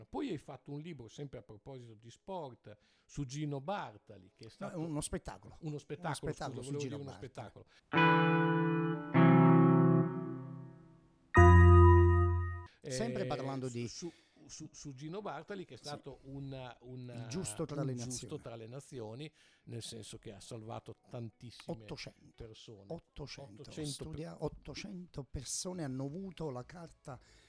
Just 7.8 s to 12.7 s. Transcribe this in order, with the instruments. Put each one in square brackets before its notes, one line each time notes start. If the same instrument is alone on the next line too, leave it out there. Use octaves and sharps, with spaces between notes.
[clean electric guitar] D3 E3 B4
C3 E3 F#3
[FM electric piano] F2 F4 B5 D#6 A#6